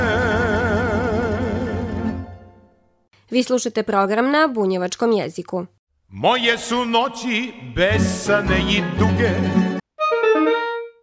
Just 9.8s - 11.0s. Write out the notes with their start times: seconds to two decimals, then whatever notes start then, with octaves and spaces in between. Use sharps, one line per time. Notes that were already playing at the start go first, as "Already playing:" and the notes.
10.00 D#5
10.12 A#4
10.23 A4
10.35 D#4
10.46 A#4